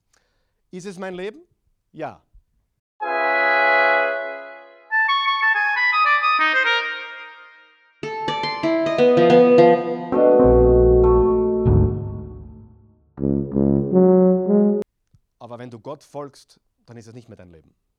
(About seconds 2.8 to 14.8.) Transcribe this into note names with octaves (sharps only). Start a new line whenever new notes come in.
C#4 F4 G#4 B4 E5 G#5
A5
C#6
C#6
A5
G#5
B5
D#6
D5
D#6
D#4
C5
A#4
A4
D5
C6
E4
D#5
B3
F3
B3
F3
B2 A3 C4 D4 D#5
A#1 C4
A3
G#1 D2 G#2
C#2
C#2
F#3
G#3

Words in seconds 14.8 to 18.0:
Aber wenn du Gott folgst, dann ist es nicht mehr dein Leben.